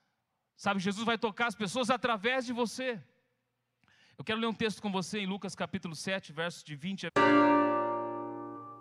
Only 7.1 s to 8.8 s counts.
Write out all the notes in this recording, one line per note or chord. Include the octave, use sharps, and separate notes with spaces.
A#2 D4 G4 C#5 D5